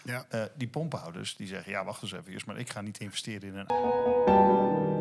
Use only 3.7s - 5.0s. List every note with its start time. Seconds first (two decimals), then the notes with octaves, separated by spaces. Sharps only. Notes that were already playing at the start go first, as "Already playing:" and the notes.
Already playing: B3 G#5 A#5
3.84 B3
4.06 B3
4.27 G3 G5 A5
4.49 G3
4.71 D#3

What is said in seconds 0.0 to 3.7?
Ja. die pomphouders die zeggen, ja wacht eens even, maar ik ga niet investeren in een